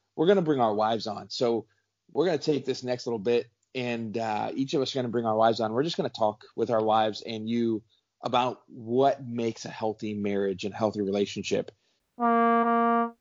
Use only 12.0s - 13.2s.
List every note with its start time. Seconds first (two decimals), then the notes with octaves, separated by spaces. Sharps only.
12.21 A#3
12.64 A#3